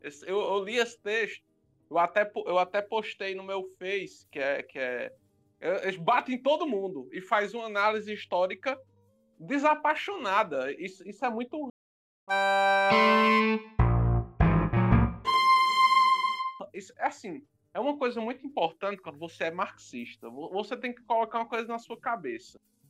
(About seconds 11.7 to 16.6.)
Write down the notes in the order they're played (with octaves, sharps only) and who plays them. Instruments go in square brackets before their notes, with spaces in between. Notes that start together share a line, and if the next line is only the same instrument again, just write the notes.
[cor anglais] G3 [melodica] G5
[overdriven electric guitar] A3 [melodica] C6
[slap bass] A#1
G#1 G2 E3 F3
A#2 F#3
C2 A2 F3 A#3
[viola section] C6